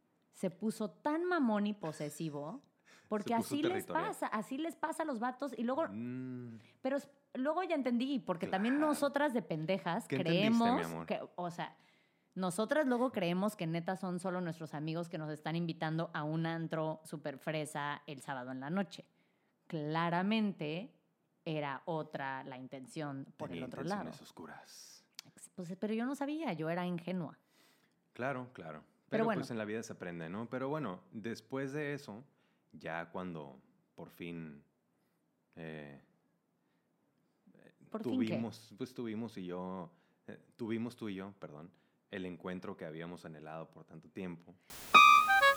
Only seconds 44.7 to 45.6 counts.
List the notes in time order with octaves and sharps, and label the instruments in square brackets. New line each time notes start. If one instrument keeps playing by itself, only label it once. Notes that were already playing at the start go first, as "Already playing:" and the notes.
[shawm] D6 [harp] D#6
[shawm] G5
C#5